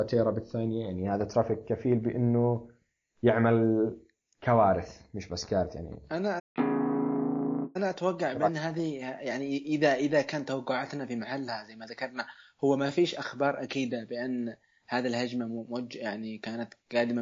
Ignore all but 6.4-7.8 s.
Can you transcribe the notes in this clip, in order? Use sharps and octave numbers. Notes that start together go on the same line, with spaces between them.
E2 C#3